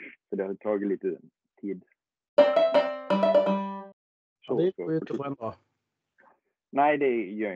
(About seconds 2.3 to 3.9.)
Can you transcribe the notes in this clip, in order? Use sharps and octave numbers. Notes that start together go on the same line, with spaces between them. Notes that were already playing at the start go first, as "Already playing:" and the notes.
C4 D5
E5
C4 D5
G3 D5
E5
D5
G3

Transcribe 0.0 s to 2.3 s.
så det har tagit lite tid.